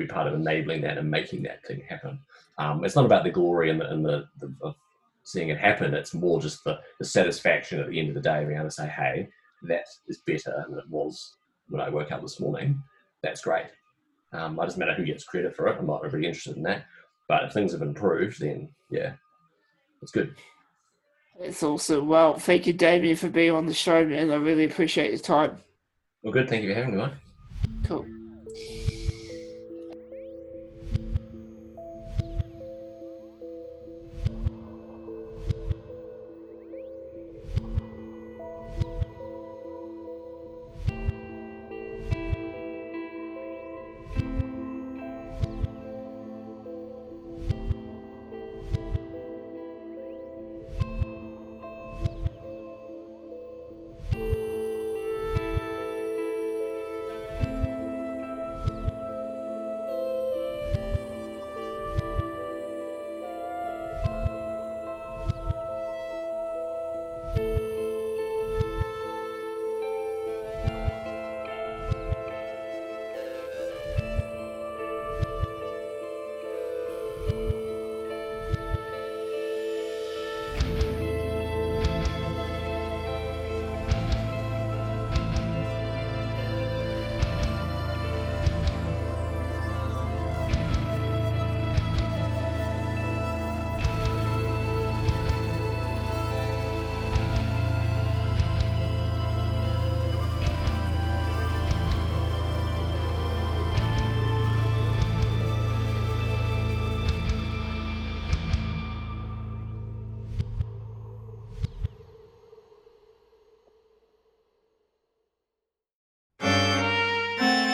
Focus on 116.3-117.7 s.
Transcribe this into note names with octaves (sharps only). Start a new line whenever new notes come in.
G2 C#4 D4 A4 F5 G6
A#4
A3 C4 F#5 A6